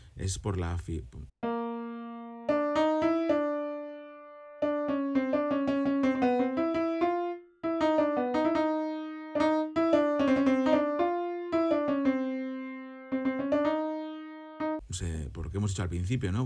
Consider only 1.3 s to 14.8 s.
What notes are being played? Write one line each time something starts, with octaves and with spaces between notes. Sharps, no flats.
A#3
D4
D#4
E4
D4
D4
C#4
C4
D4
C#4
C#4
C#4
C4
C4
B3
C4
E4
E4
F4
E4
D#4
D4
B3
D#4
E4
D#4
D4
D#4
E4
D4
C#4
C4
C#4
C4
D#4
D4
F4
E4
D4
C#4
C4
C4
C4
C#4
D4
D#4
D#4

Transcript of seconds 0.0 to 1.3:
es por la